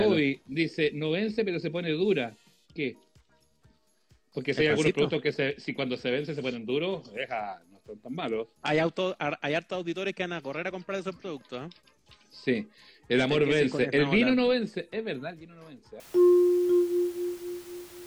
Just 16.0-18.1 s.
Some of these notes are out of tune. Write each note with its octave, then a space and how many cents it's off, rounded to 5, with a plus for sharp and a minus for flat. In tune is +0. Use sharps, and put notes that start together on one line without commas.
F4 +30
F4 +10